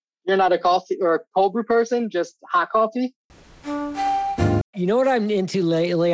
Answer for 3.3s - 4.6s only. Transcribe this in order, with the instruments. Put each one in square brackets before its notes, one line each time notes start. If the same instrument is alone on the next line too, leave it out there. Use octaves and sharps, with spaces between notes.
[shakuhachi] D4
G5
[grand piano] D#2 G#2 D3 [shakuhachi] F4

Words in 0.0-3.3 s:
You're not a coffee or a cold brew person, just hot coffee?